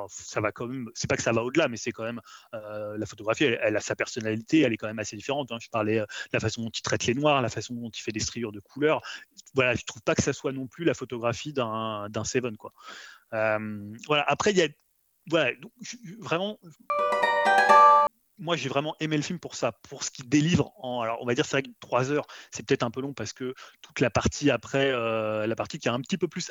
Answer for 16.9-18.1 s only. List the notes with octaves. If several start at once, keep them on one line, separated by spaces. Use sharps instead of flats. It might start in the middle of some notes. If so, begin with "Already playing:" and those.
Already playing: D5
B4
B5
D5 A#5
B4 G5
G#5
D5 A5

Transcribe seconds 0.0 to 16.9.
ça va quand même, c'est pas que ça va au-delà, mais c'est quand même euh, la photographie, elle, a sa personnalité, elle est quand même assez différente. Hein. Je parlais de la façon dont il traite les noirs, la façon dont il fait des striures de couleurs. Voilà, je trouve pas que ça soit non plus la photographie d'un Seven, quoi. Euh, voilà. Après, il y a voilà, vraiment,